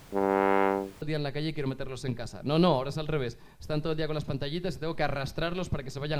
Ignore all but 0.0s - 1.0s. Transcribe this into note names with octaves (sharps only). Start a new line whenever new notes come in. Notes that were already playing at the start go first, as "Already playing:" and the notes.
G2